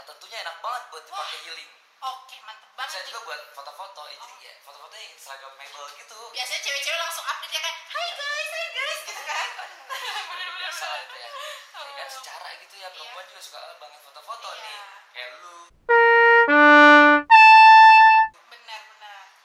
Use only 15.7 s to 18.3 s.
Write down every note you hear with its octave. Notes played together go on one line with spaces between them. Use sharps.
A#4
D4
A5